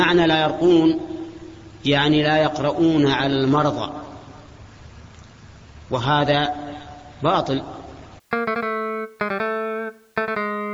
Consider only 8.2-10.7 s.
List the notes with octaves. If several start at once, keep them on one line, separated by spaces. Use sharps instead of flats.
A#3
A3
A#3
A3
G#3
G3
A3
A3
A3
G#3